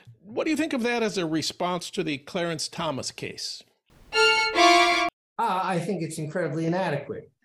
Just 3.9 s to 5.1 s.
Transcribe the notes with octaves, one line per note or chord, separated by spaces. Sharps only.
A4 F6 C#7
E4 F4 F5 C#6 D6